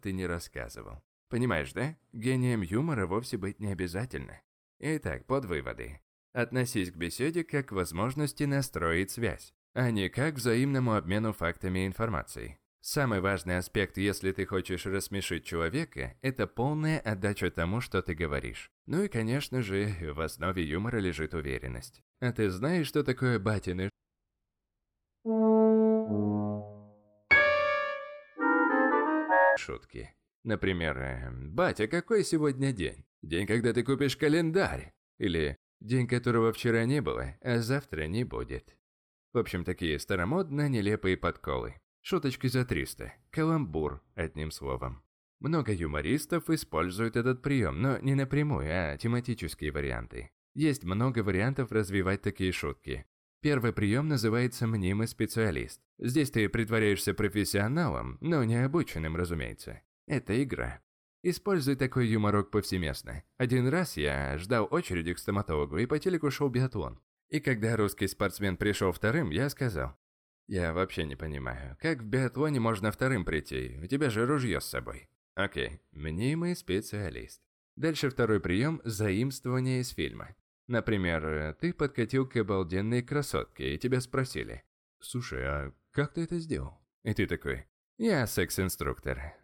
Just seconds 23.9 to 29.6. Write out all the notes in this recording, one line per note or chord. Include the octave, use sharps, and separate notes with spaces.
A3
G#2
C#5 D5 G#6 C#7
C#4 D#4 E4 G4 A#4 B4
C4 C#4 D#4 G#4 A4 C5
D4 F4 A4 B4 D5 A5
D#4
C#5 D#5 E5 F#5 G#5 A#5